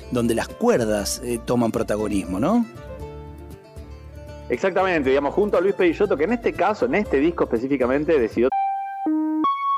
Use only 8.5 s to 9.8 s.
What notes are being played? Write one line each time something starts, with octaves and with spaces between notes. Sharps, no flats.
G5
D#4
C#6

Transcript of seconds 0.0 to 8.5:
donde las cuerdas eh, toman protagonismo, ¿no? Exactamente, digamos, junto a Luis Pedillotto, que en este caso, en este disco específicamente, decidió